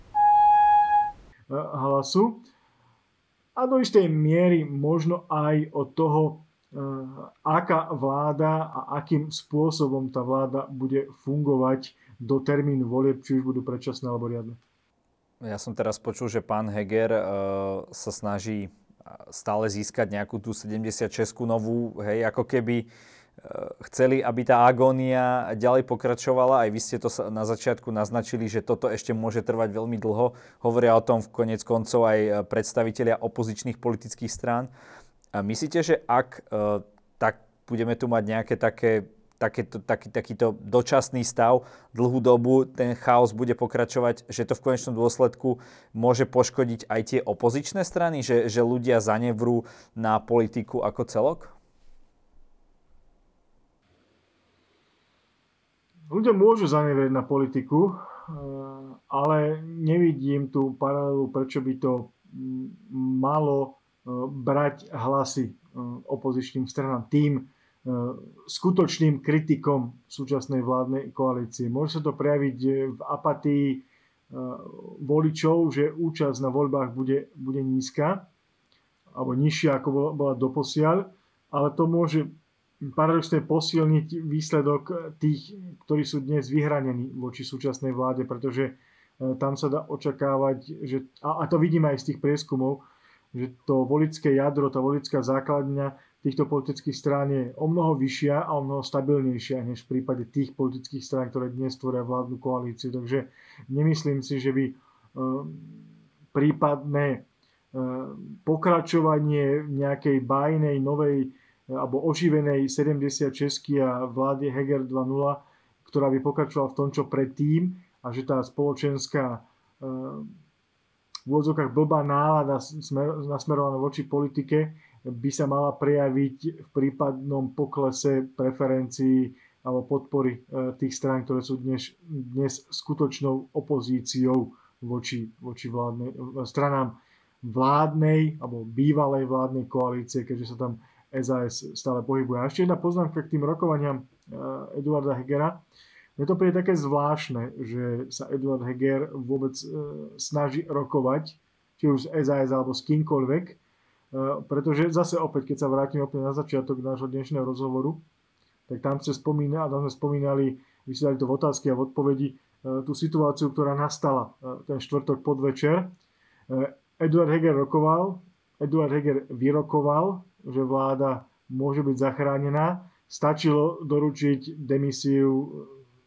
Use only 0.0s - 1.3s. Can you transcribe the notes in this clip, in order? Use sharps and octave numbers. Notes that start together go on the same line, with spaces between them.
G#5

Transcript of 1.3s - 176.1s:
hlasu a do istej miery možno aj od toho, e, aká vláda a akým spôsobom tá vláda bude fungovať do termínu volieb, či už budú predčasné alebo riadne. Ja som teraz počul, že pán Heger uh, sa snaží stále získať nejakú tú 76 novú, hej, ako keby e, chceli, aby tá agónia ďalej pokračovala. Aj vy ste to na začiatku naznačili, že toto ešte môže trvať veľmi dlho. Hovoria o tom v konec koncov aj e, predstavitelia opozičných politických strán. A myslíte, že ak e, tak budeme tu mať nejaké také takéto, taký, takýto dočasný stav dlhú dobu, ten chaos bude pokračovať, že to v konečnom dôsledku môže poškodiť aj tie opozičné strany, že, že ľudia zanevrú na politiku ako celok? Ľudia môžu zanevrieť na politiku, eh, ale nevidím tú paralelu, prečo by to malo eh, brať hlasy eh, opozičným stranám. Tým, skutočným kritikom súčasnej vládnej koalície. Môže sa to prejaviť e, v apatii e, voličov, že účasť na voľbách bude, bude nízka alebo nižšia, ako bola doposiaľ, ale to môže paradoxne posilniť výsledok tých, ktorí sú dnes vyhranení voči súčasnej vláde, pretože tam sa dá očakávať, že, a to vidíme aj z tých prieskumov, že to volické jadro, tá volická základňa týchto politických strán je o mnoho vyššia a o mnoho stabilnejšia než v prípade tých politických strán, ktoré dnes tvoria vládnu koalíciu. Takže nemyslím si, že by eh, prípadné eh, pokračovanie nejakej bajnej, novej eh, alebo oživenej 76 a vlády Heger 2.0, ktorá by pokračovala v tom, čo predtým a že tá spoločenská v úvodzokách blbá nálada nasmerovaná voči politike by sa mala prejaviť v prípadnom poklese preferencií alebo podpory e, tých strán, ktoré sú dnes, dnes skutočnou opozíciou voči, voči vládnej, stranám vládnej alebo bývalej vládnej koalície, keďže sa tam SAS stále pohybuje. A ešte jedna poznámka k tým rokovaniam e, Eduarda Hegera. Mne to príde také zvláštne, že sa Eduard Heger vôbec e, snaží rokovať, či už z SAS alebo s kýmkoľvek, pretože zase opäť, keď sa vrátim opäť na začiatok nášho dnešného rozhovoru, tak tam ste spomínali, a tam sme spomínali, vy si dali to v otázky a v odpovedi, eh, tú situáciu, ktorá nastala eh, ten štvrtok podvečer. Eduard Heger rokoval, Eduard Heger vyrokoval, že vláda môže byť zachránená. Stačilo doručiť demisiu